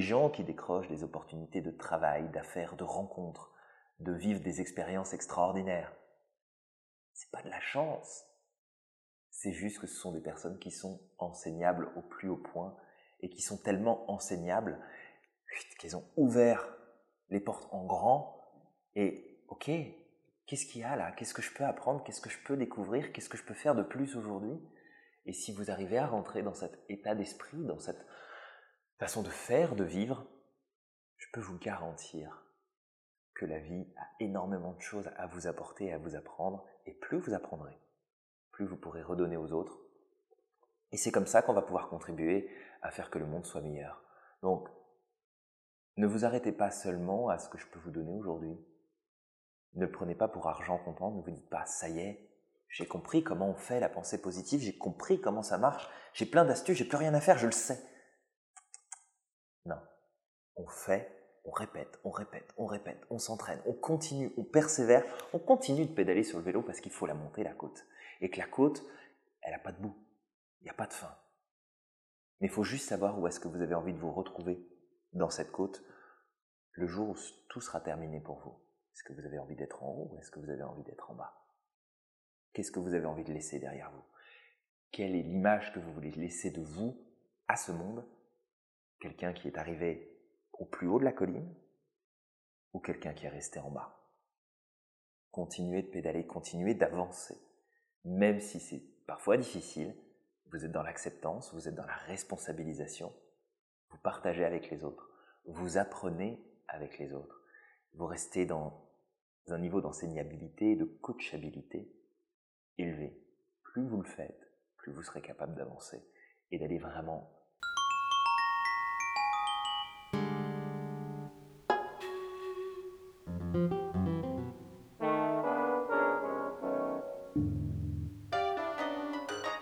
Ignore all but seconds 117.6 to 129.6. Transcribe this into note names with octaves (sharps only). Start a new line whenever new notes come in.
F6
C#6
E7
C#6
A#5
A#6
B6
D7
G#5
D#6
G7
F#7
D3 G3 G#3
G#4
F#4
F2
F2
F3
G4
F#2
E3
C4
B2
D#3 A3
A#3 B3 D4 G#4 B4
A#1 B2 C#4 D4 G#4 A#4
A#1 C3 G#3 C#4
D#3 F#3 A3 B3 C#4
E2 G#2 D3 D4
G4 D5 F5
D4 E4
B3 C#4 D#4 D#5
B5
G#2 D#3 G3 F#6
G#3 D#5 A#5 C#6